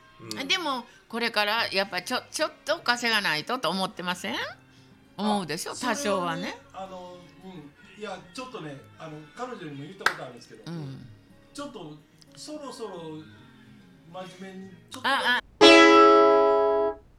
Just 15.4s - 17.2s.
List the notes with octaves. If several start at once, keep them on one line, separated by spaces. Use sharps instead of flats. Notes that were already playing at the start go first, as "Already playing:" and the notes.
C#4 E4 G#4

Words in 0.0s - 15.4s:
な。でもこれからやっぱちょちょっと稼がないとと思ってません？思うでしょ？多少はねあのうんいやちょっとねあの彼女にも言ったことあるんですけど、うん。ちょっとそろそろ真面目にちょっとああ。